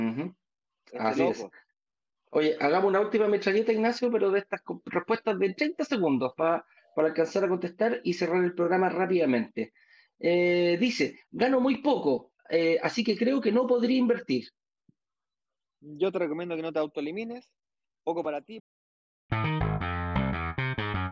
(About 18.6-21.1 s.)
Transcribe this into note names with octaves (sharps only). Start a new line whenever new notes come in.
A2
D#3
G#1
F2
C2
E2
C3
G#2
F#2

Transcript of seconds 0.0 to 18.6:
-huh. Así es. Oye, hagamos una última metralleta, Ignacio, pero de estas respuestas de 30 segundos para, para alcanzar a contestar y cerrar el programa rápidamente. Eh, dice, gano muy poco, eh, así que creo que no podría invertir. Yo te recomiendo que no te autoelimines. Poco para ti